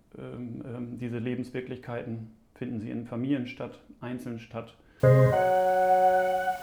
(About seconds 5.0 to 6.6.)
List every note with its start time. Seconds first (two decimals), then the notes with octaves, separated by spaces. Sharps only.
5.03 C3 G#3 C5
5.32 F#3 F#5